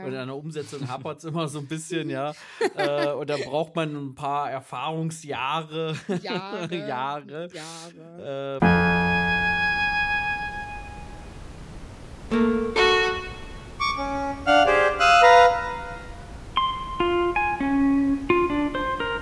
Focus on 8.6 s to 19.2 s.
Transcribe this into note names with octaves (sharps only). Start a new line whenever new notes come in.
F2 G#5
A3 A#3
F#4 A4
C#6 D6
C#4
D4 F5 F#5 F6
G4 G#4 C5 D5
F5 D#6 E6 F#6
B4 F5 A#5
C6
F4
G#5
C#4
F4
D4
C5
A#4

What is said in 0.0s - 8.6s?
und an der Umsetzung hapert es immer so ein bisschen, ja. äh, und da braucht man ein paar Erfahrungsjahre, Jahre, Jahre, Jahre.